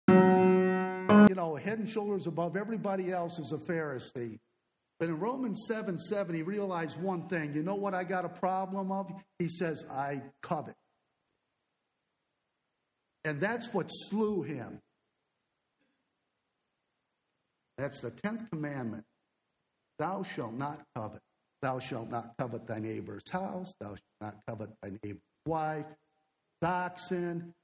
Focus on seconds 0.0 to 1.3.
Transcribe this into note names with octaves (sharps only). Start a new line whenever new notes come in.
F#3
G#3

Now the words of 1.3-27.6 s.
you know, head and shoulders above everybody else as a Pharisee. But in Romans 7 7, he realized one thing. You know what I got a problem of? He says, I covet. And that's what slew him. That's the 10th commandment. Thou shalt not covet. Thou shalt not covet thy neighbor's house. Thou shalt not covet thy neighbor's wife, oxen,